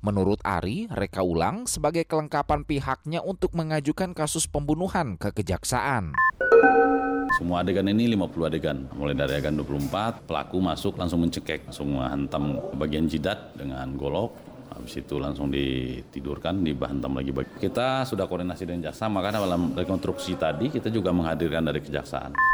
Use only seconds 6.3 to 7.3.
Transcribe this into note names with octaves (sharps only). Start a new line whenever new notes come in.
C5
A#4
C#4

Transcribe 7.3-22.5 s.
Semua adegan ini 50 adegan. Mulai dari adegan 24, pelaku masuk langsung mencekek, langsung menghantam bagian jidat dengan golok. Habis itu langsung ditidurkan, dihantam lagi. Kita sudah koordinasi dengan jaksa, maka dalam rekonstruksi tadi kita juga menghadirkan dari kejaksaan.